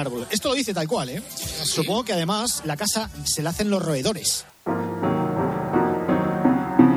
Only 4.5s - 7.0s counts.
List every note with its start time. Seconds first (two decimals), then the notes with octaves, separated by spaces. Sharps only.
4.66 G#2 F3 A#3 F4
5.02 C#2 C3 D#3 F#3 A#3
5.37 F1 F2 C3 D#3 F#3
5.73 F#2 F3 A#3 D#4 F#4
6.08 D#2 D#3 F#3 C4 D#4
6.44 C#2 C#3 F#3
6.79 C#3 F3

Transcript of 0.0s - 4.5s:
árbol. Esto lo dice tal cual, ¿eh? Supongo que además la casa se la hacen los roedores.